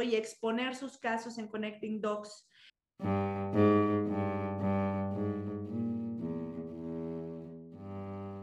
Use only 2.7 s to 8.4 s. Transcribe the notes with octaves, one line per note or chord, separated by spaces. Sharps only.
G2
G#2
G2
G2
G#2
A#2
E2
E2
G2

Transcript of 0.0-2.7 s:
y exponer sus casos en Connecting Docs.